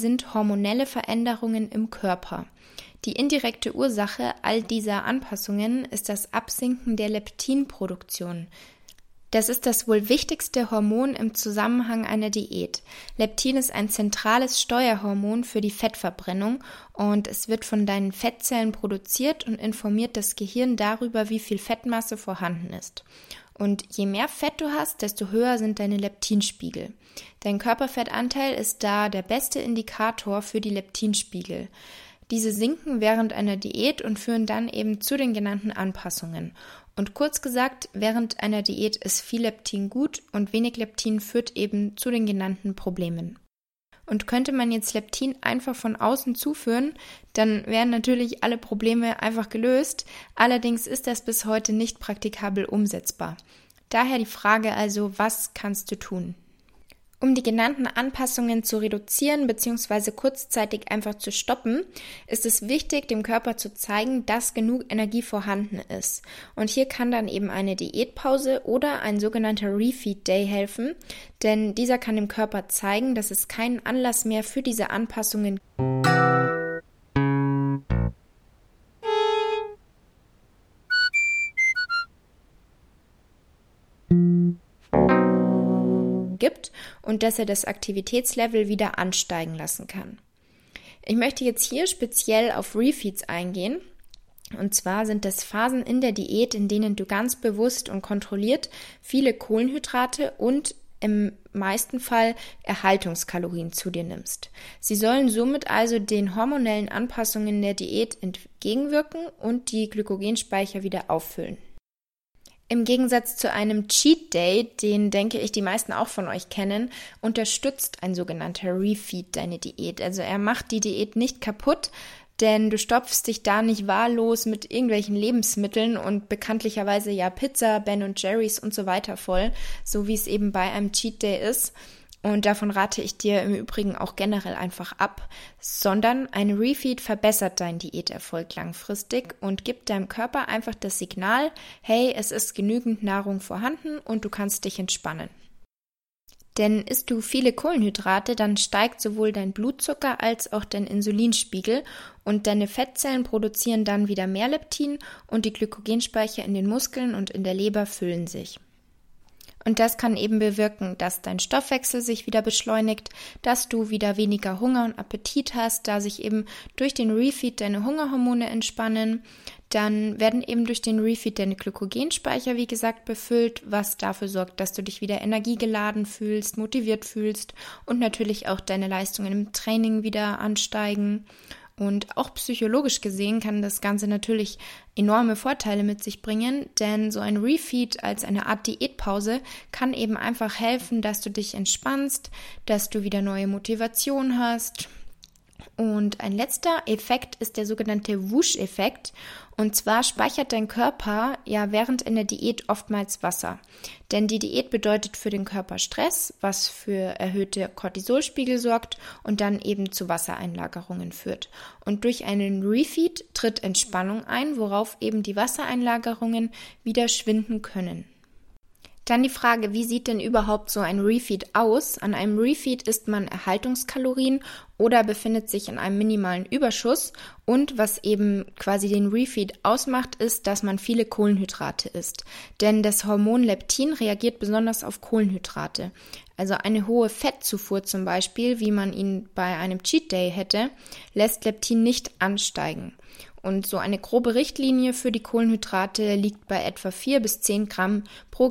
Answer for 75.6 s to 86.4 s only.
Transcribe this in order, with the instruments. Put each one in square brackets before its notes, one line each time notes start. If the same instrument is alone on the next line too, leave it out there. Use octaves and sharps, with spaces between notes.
[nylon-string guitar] C3
[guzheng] E3 [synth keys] F#5 D6 E6 [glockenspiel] F#6 A#6
[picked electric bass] C#3
A#1
[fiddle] G#4 [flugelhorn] A4
[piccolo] F#6
D7
C7
F#6
F6
[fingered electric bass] F3
[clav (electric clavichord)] D2 [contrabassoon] B2 [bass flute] F#3
[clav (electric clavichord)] C4 D#4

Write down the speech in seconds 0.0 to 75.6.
sind hormonelle Veränderungen im Körper. Die indirekte Ursache all dieser Anpassungen ist das Absinken der Leptinproduktion. Das ist das wohl wichtigste Hormon im Zusammenhang einer Diät. Leptin ist ein zentrales Steuerhormon für die Fettverbrennung und es wird von deinen Fettzellen produziert und informiert das Gehirn darüber, wie viel Fettmasse vorhanden ist. Und je mehr Fett du hast, desto höher sind deine Leptinspiegel. Dein Körperfettanteil ist da der beste Indikator für die Leptinspiegel. Diese sinken während einer Diät und führen dann eben zu den genannten Anpassungen. Und kurz gesagt, während einer Diät ist viel Leptin gut und wenig Leptin führt eben zu den genannten Problemen. Und könnte man jetzt Leptin einfach von außen zuführen, dann wären natürlich alle Probleme einfach gelöst. Allerdings ist das bis heute nicht praktikabel umsetzbar. Daher die Frage also, was kannst du tun? Um die genannten Anpassungen zu reduzieren bzw. kurzzeitig einfach zu stoppen, ist es wichtig, dem Körper zu zeigen, dass genug Energie vorhanden ist. Und hier kann dann eben eine Diätpause oder ein sogenannter Refeed Day helfen, denn dieser kann dem Körper zeigen, dass es keinen Anlass mehr für diese Anpassungen